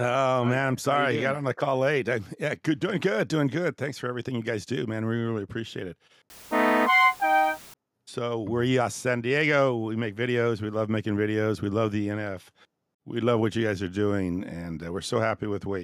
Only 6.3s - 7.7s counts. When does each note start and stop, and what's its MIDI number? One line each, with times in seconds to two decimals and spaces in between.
6.53 6.84 57
6.53 6.84 59
6.53 6.84 63
6.87 7.08 78
6.87 7.08 84
7.22 7.52 63
7.22 7.52 79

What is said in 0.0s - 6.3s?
Oh man, I'm sorry. you got on the call late. I, yeah, good, doing good, doing good. Thanks for everything you guys do, man. We really appreciate it.